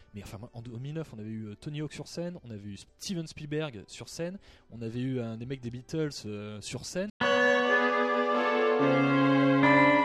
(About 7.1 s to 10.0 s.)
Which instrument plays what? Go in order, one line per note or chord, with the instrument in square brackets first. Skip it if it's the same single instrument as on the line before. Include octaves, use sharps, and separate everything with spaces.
[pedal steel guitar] B3 [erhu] C#5
[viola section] G#4 [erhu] D5
[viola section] F4 A4 C#5
[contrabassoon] C#3 [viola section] C#4 C5
[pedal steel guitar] D4 [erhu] B5